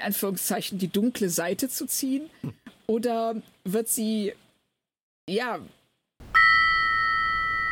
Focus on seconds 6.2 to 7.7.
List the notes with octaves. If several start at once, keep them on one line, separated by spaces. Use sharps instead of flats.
E6 A#6 B6